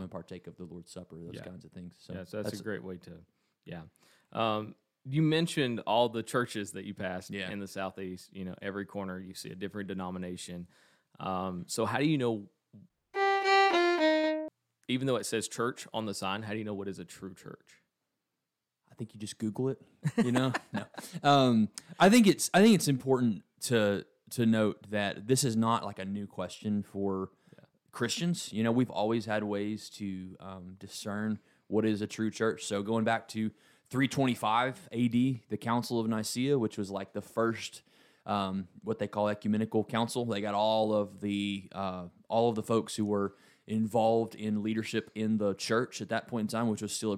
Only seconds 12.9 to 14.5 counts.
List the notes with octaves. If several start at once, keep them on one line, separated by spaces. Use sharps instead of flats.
G4
G4
F4
D#4